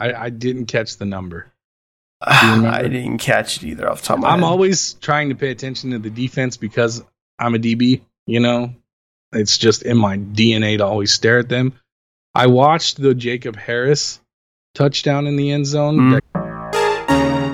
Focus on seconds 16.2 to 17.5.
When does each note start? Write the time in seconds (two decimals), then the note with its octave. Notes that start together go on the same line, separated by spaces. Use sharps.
16.35 A1
16.73 G#4 A#4 A5
17.08 D#2 C#3 C#4 A#5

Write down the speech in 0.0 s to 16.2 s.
I, I didn't catch the number. I didn't catch it either off the top of my I'm head. always trying to pay attention to the defense because I'm a DB. You know, it's just in my DNA to always stare at them. I watched the Jacob Harris touchdown in the end zone Mhm.